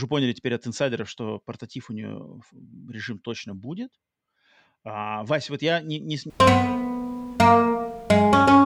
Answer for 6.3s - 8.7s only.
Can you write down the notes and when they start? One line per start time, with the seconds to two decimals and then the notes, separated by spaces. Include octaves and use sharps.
6.40 C4
6.47 B3
7.40 A#3
8.10 G#3
8.33 C#4
8.47 C#4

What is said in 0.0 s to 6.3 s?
поняли теперь от инсайдеров, что портатив у нее режим точно будет. А, Вась, вот я не, не,